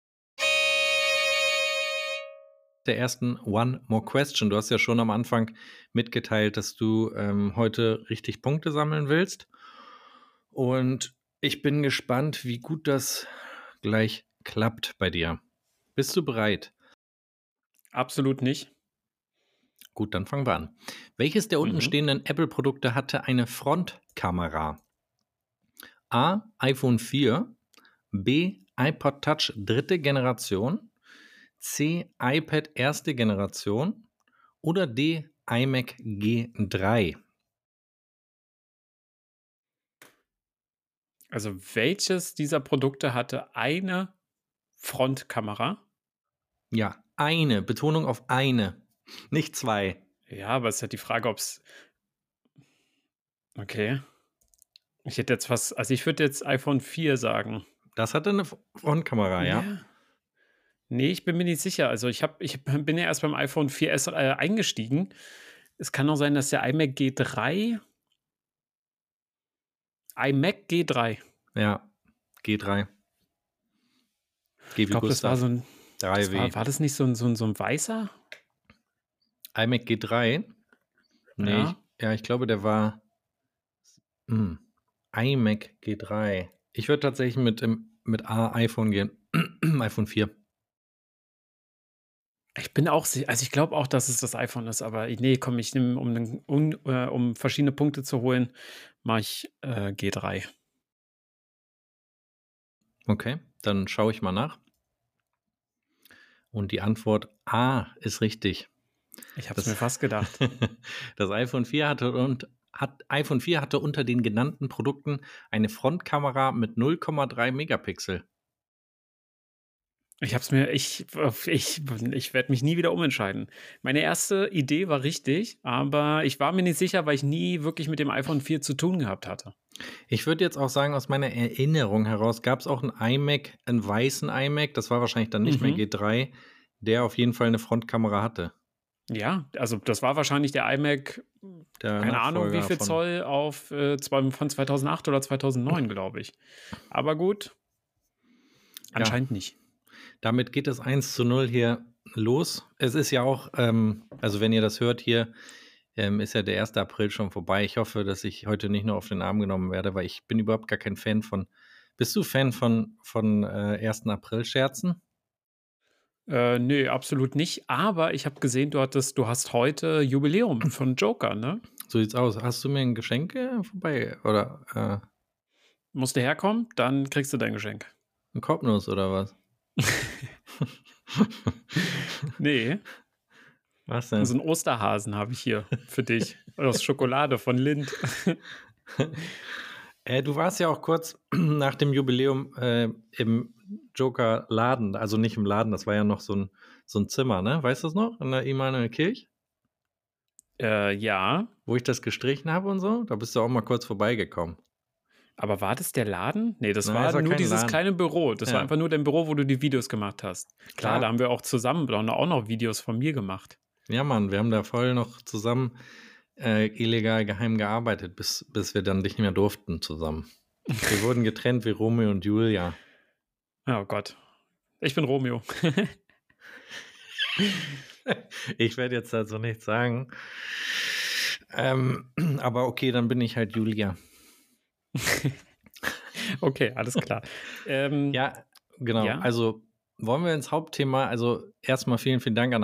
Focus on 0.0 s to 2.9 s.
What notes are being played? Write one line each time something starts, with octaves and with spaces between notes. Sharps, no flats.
C#5 D#5